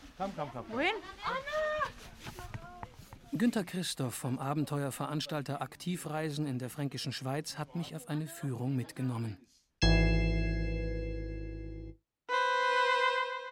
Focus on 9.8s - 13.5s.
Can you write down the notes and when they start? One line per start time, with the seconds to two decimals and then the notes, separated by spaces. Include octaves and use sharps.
9.82 G#1 E3 G#6 C7 E7
12.29 B4 C5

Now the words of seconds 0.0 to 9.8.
Komm, komm, komm. Wohin? Günter Christoph vom Abenteuerveranstalter Aktivreisen in der fränkischen Schweiz hat mich auf eine Führung mitgenommen.